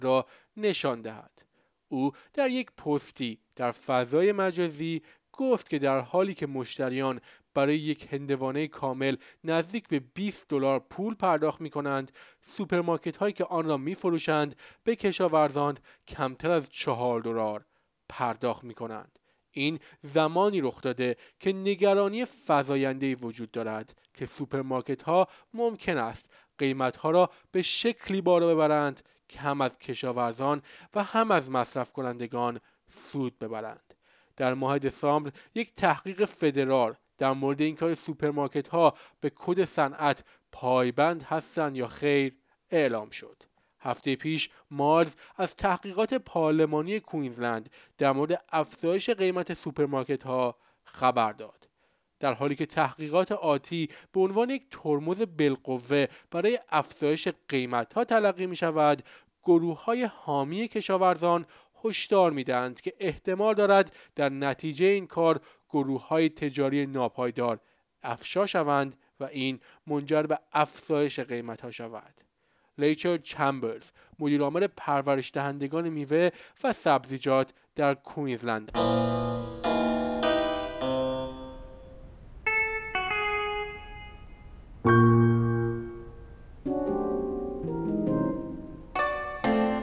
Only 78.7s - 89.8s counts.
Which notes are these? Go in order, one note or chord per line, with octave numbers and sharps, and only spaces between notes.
A#2 E3 F3
D#2 E3 F4
D#4 E4 G4 B4
C3
A4
F#4
G#4
A#2 C#6 G6
C#4 D4 F#4
F#3 A3 G4 C5
B3
E3 A#4
G#3 D#4
C3 E3 F#3 C#4 D#4 C5
F#4 D5
F3 A3 C4 D4